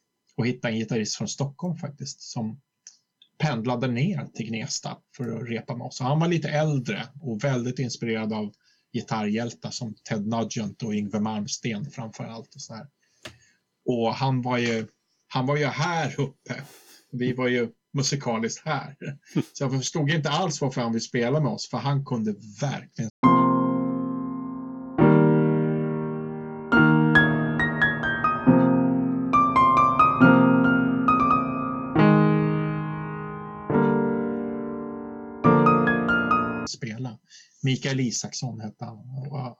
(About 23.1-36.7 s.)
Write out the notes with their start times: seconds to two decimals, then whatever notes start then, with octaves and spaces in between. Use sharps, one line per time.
23.23 C3 F3 A#3 C6
24.98 D#3 G3 A#3
26.72 D#3 A#3 F6
27.15 G#6
27.60 A#6
27.82 G#6
28.03 G6
28.24 D#6
28.47 C3 F3 A#3
29.33 D6
29.56 C6
29.77 D6
29.99 D#6
30.21 C3 F3 A#3 F6
30.64 F6
31.08 D#6
31.20 D6
31.31 D#6
31.95 D#3 G#3
33.70 D3 G3 A#3
35.44 D3 F3 A#3 D6
35.66 D#6
35.87 G#6
36.09 F6
36.31 D#6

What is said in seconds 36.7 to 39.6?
spela. Mikael Isaksson hette han.